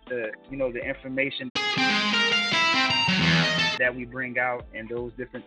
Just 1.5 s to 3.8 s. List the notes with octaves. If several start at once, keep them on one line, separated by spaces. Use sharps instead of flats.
G#4
C4
G#3
A#4
F5
E4
C4
A#5
F#3
E2
D#5
A4